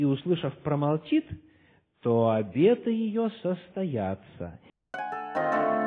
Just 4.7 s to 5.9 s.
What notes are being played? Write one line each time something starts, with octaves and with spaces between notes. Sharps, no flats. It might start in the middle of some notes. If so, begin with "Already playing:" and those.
F#5 G#5
A4
D#3 C4 F4 D#5
D3 A3 A4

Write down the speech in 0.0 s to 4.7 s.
услышав, промолчит, то обеты ее состоятся,